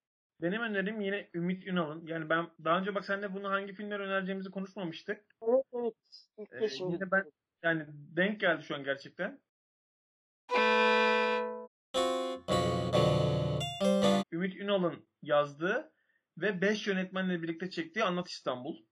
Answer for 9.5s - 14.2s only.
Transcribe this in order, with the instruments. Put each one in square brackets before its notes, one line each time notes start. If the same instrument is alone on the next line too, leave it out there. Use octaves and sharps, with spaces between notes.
[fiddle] A3 B4
[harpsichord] C4 F4 F#4
B1 F2 C#3 F#4 B5
F2 B2 D3 F#3
F5
G3 C5
G2 C#3 B3 D4 F4